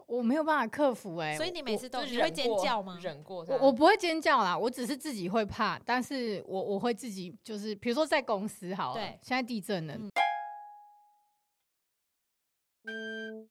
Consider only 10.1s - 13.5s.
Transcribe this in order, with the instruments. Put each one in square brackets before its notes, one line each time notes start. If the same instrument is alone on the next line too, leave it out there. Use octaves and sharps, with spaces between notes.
[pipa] F5 G5 G#5
[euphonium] A3 [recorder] G6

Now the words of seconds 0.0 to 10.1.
我没有办法克服哎、所以你每次都你会尖忍过叫吗？忍过，我我不会尖叫啦，我只是自己会怕，但是我我会自己就是，比如说在公司好了，现在地震了，嗯。